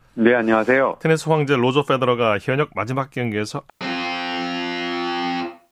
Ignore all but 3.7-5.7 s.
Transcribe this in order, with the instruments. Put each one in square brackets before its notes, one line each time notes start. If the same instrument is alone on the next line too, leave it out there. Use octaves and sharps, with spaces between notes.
[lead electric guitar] C4 F4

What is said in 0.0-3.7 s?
네, 안녕하세요. 테니스 황제 로저 페더러가 현역 마지막 경기에서